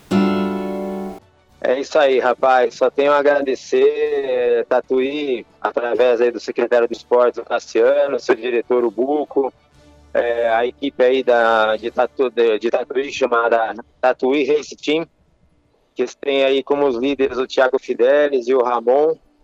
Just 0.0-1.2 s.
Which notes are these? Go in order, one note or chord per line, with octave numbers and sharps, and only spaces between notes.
G3 D4 F4 F#4 A4 E5